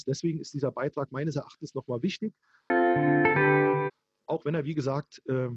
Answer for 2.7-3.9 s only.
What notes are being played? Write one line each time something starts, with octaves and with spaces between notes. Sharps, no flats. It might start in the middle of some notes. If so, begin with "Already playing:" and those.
Already playing: C4 F4 A4
D3
A4
D3 G4 B4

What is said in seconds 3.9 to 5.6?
auch wenn er, wie gesagt,